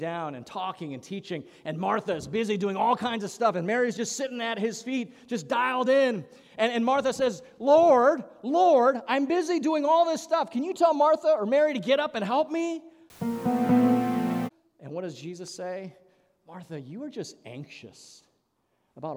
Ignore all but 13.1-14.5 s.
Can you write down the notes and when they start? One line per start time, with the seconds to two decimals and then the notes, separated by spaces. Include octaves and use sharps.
13.21 A#2 F3 A3 A#3 C4
13.45 B3
13.69 B3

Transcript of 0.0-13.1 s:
down and talking and teaching, and Martha is busy doing all kinds of stuff, and Mary's just sitting at his feet, just dialed in. And, and Martha says, Lord, Lord, I'm busy doing all this stuff. Can you tell Martha or Mary to get up and help me?